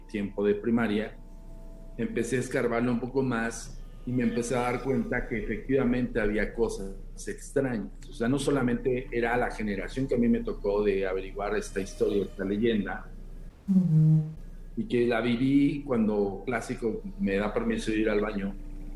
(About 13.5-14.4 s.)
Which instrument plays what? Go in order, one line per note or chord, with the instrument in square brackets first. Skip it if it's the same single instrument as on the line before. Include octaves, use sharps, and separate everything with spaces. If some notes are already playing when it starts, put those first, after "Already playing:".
[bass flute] G3
F#3
F3
D#3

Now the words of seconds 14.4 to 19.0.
y que la viví cuando clásico me da permiso de ir al baño